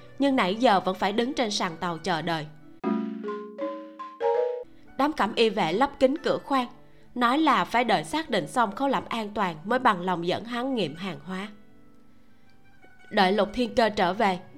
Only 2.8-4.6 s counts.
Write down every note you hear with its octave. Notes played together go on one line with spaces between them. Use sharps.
G3 A3 C#4 F4 F#4
G#4 C6
D#4 C#5
C6
A#4 C#5 G#5 A#5
B4 D#5